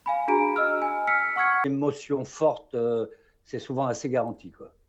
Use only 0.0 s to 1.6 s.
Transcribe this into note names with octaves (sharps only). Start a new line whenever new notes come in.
F5 G#5 B5
D4 F#4 G#4 A#5 D7
D#5 E6 F6
G#5
E6 F6 B6 C#7
F#5 C#6 F6 G#6 C#7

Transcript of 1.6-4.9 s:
émotion forte, euh, c'est souvent assez garanti quoi.